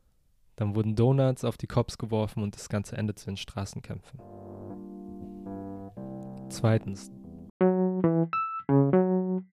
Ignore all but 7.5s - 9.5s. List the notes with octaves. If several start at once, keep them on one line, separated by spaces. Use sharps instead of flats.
F#3
E3
E6
C#3
F#3